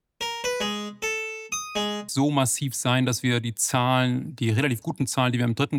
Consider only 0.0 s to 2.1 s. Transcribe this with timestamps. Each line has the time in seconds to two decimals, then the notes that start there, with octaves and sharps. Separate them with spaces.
0.21 A#4
0.44 B4
0.60 G#3
1.02 A4
1.52 D#6
1.76 G#3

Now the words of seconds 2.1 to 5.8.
so massiv sein, dass wir die Zahlen, die relativ guten Zahlen, die wir im dritten